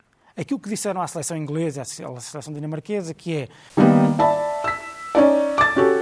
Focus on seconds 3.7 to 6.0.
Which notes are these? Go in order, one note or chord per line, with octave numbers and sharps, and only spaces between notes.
D#3 G3 A#3 B3 D#4
D5 E5 A5 B5
E6 B6
C#4 D#4 D5
D6 A6
C#4 F#4 G4 A4